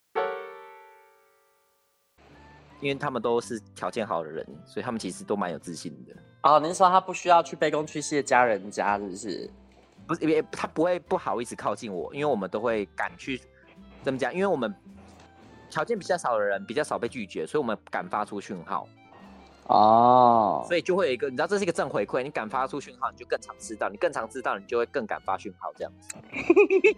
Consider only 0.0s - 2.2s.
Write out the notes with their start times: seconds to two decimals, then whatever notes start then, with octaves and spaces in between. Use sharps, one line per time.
0.15 G4 A4 A#4 C#5 F#5